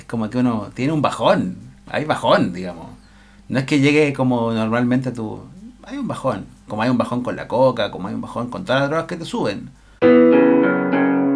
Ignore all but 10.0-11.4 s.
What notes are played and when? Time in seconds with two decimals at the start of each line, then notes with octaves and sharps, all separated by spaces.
10.02 E3 B3
10.33 C#3
10.63 F#2
10.93 C#3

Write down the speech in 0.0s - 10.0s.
como que uno tiene un bajón. Hay bajón, digamos. No es que llegue como normalmente a tu... Hay un bajón. Como hay un bajón con la coca, como hay un bajón con todas las drogas que te suben.